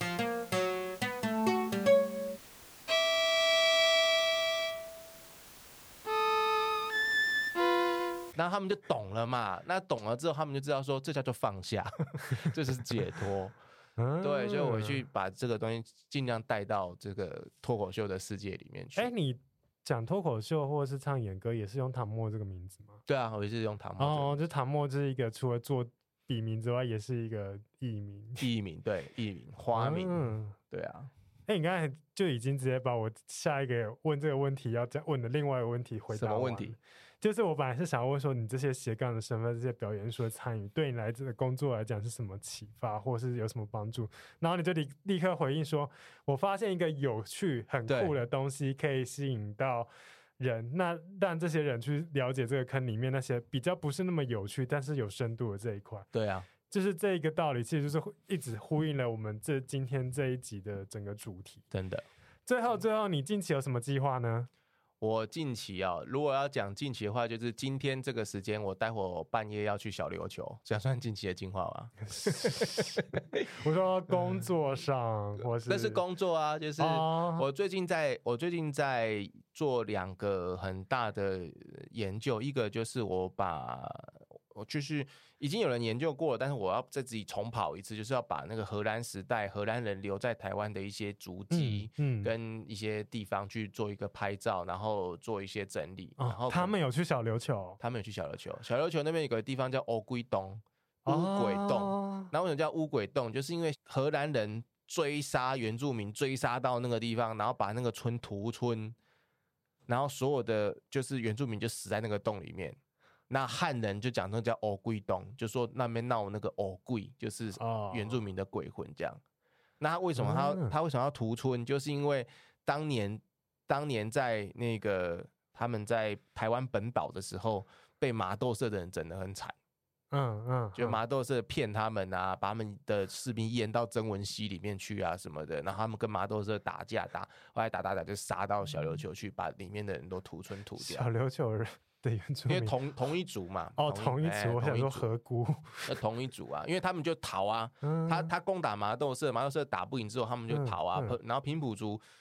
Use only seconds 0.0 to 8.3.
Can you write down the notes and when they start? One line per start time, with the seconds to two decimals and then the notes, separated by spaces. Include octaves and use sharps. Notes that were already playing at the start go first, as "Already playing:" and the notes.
0.01 F3
0.19 A#3
0.52 F#3
1.02 B3
1.23 A3
1.47 F#4
1.72 G3
1.86 C#5
2.88 E5 D6
6.06 A4 D#6
6.92 A6
7.56 F4 B4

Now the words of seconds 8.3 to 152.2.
那他们就懂了嘛。那懂了之后，他们就知道说，这叫做放下，这是解脱。嗯、对，所以我去把这个东西尽量带到这个脱口秀的世界里面去。哎、欸，你。讲脱口秀或者是唱演歌，也是用唐默这个名字吗？对啊，我也是用唐默。哦，就唐默这是一个除了做笔名之外，也是一个艺名。艺名对，艺名花名。嗯，对啊。哎，你刚才就已经直接把我下一个问这个问题要再问的另外一个问题回答。什么问题？就是我本来是想要问说，你这些斜杠的身份、这些表演艺术的参与，对你来这个工作来讲是什么启发，或是有什么帮助？然后你就立立刻回应说，我发现一个有趣、很酷的东西，可以吸引到人。那让这些人去了解这个坑里面那些比较不是那么有趣，但是有深度的这一块。对啊。就是这一个道理，其实就是一直呼应了我们这今天这一集的整个主题。真的，最后最后，你近期有什么计划呢？我近期啊，如果要讲近期的话，就是今天这个时间，我待会儿半夜要去小琉球，这样算近期的计划吗？我说工作上，我是那是工作啊，就是我最近在，我最近在做两个很大的研究，一个就是我把。我就是已经有人研究过了，但是我要再自己重跑一次，就是要把那个荷兰时代荷兰人留在台湾的一些足迹，嗯，跟一些地方去做一个拍照，然后做一些整理。然后他们有去小琉球，他们有去小琉球，小琉球那边有个地方叫乌龟洞，乌鬼洞。那为什么叫乌鬼洞？就是因为荷兰人追杀原住民，追杀到那个地方，然后把那个村屠村，然后所有的就是原住民就死在那个洞里面。那汉人就讲那叫欧鬼东，就说那边闹那个欧鬼，就是原住民的鬼魂这样。那他为什么他他为什么要屠村？就是因为当年当年在那个他们在台湾本岛的时候，被麻豆社的人整得很惨。嗯嗯，就麻豆社骗他们啊，把他们的士兵淹到曾文溪里面去啊什么的，然后他们跟麻豆社打架打，后来打打打就杀到小琉球去，把里面的人都屠村屠掉。小琉球人的原住民，因为同同一族嘛。哦，同一族，欸、我想说河姑。那同一族啊，因为他们就逃啊，嗯、他他攻打麻豆社，麻豆社打不赢之后，他们就逃啊，然后平埔族。